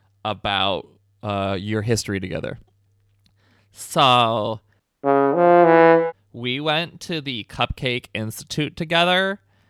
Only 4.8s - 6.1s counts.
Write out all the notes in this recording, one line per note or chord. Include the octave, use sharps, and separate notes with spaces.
C#3
F3
E3